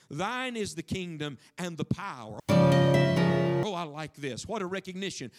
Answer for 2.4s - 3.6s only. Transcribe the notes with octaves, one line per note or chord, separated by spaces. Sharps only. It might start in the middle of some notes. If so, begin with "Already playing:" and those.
C#3 F3 D5
D#5
E5
C#3 F3 A#4